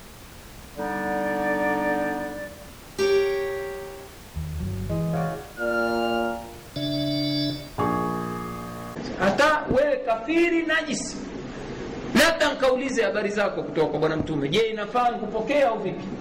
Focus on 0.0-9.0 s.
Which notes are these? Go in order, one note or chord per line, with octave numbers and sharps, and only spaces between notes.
D3 G3 B3 D4 D#4 D5
G4 A#4 C#5
D#2
G1 C2 F#3
E3 G#3
C#3 F#4 D5
A#2 D5 F6
C#3 D4 D5 E5
A#1 G#4 C#6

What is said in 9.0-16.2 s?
Hata wewe kafiri najisi labda nkaulize habari zako kutoka kwa bwana mtume. Je inafaa nkupokea au vipi